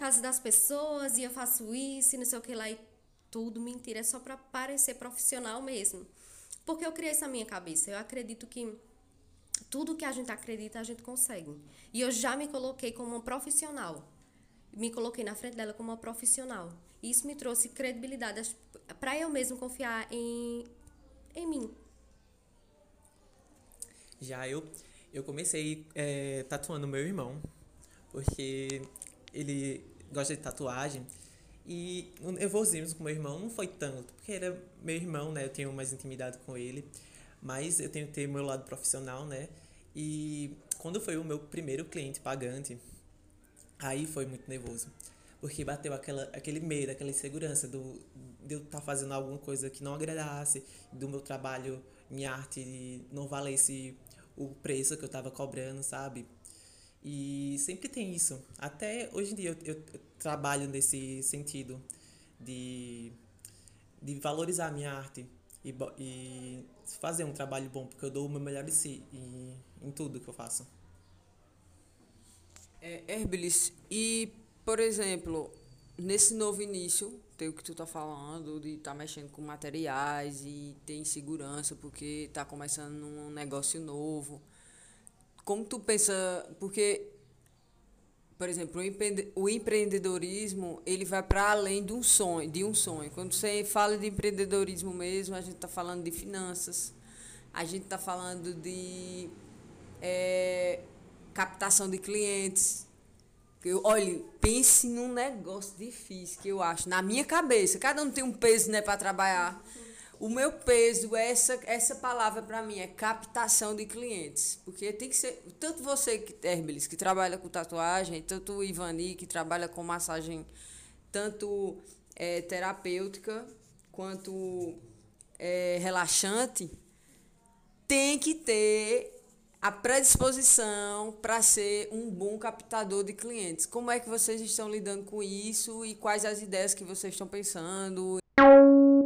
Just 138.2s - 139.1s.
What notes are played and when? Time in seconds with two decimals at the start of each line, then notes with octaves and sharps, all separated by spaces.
138.38 C#4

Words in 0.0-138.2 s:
casa das pessoas e eu faço isso e não sei o que lá. E tudo mentira, é só para parecer profissional mesmo. Porque eu criei isso na minha cabeça. Eu acredito que tudo que a gente acredita, a gente consegue. E eu já me coloquei como uma profissional. Me coloquei na frente dela como uma profissional. E isso me trouxe credibilidade para eu mesmo confiar em, em mim. Já eu, eu comecei é, tatuando meu irmão, porque ele gosta de tatuagem. E o nervosismo com meu irmão não foi tanto, porque era meu irmão, né? Eu tenho mais intimidade com ele. Mas eu tenho que ter meu lado profissional, né? E quando foi o meu primeiro cliente pagante, aí foi muito nervoso. Porque bateu aquela, aquele medo, aquela insegurança do, de eu estar tá fazendo alguma coisa que não agradasse, do meu trabalho em arte não valesse o preço que eu estava cobrando, sabe? E sempre tem isso. Até hoje em dia eu, eu, trabalho nesse sentido de, de valorizar a minha arte e, e fazer um trabalho bom, porque eu dou o meu melhor de si em, em tudo que eu faço. É, Herbilis, e, por exemplo, nesse novo início, tem o que tu tá falando, de tá mexendo com materiais e ter insegurança, porque tá começando um negócio novo. Como tu pensa, porque por exemplo, o empreendedorismo ele vai para além de um sonho, de um sonho. Quando você fala de empreendedorismo mesmo, a gente está falando de finanças, a gente está falando de é, captação de clientes. Eu, olha, pense num negócio difícil que eu acho, na minha cabeça. Cada um tem um peso né, para trabalhar. O meu peso, essa, essa palavra para mim é captação de clientes. Porque tem que ser. Tanto você, Herbelis, que trabalha com tatuagem, tanto o Ivani, que trabalha com massagem tanto é, terapêutica quanto é, relaxante, tem que ter a predisposição para ser um bom captador de clientes. Como é que vocês estão lidando com isso e quais as ideias que vocês estão pensando